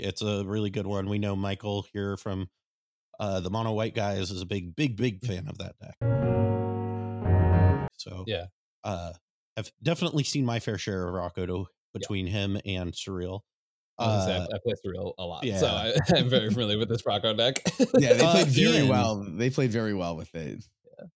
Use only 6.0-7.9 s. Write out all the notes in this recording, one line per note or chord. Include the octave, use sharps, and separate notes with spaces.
A#2 A#3 C#4
C3
A#2 F#3 A#3
G#2
G#3
F#2 D#3 F#3
F2
D#3 F#3
F2
F#2 D#3 F#3
C#3